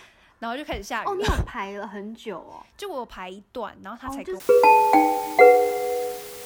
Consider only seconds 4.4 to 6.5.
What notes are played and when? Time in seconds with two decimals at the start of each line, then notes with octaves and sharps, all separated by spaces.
4.49 G#4 B4
4.63 A5
4.93 D#4 G5
5.39 G#4 B4 F#5